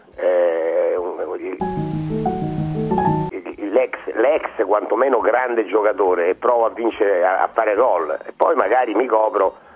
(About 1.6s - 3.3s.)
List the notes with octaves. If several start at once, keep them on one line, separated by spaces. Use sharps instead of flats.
F#3 G#5
D#3
D#3
A3
F#3 F#5
D#3
D#3
A3
F#3 A5
G#5
D#3 A5